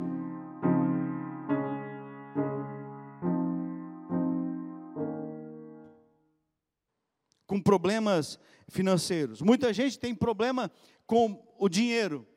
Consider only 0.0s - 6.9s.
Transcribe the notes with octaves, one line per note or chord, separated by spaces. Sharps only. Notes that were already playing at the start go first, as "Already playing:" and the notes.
Already playing: C#3 F3 C4 D#4
C#3 F3 C4 D#4
C#3 G#3 C#4
C#3 G#3 C#4
F3 C4 D#4
F3 C4 D#4
D#3 A#3 C#4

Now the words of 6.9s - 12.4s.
com problemas financeiros. Muita gente tem problema com o dinheiro.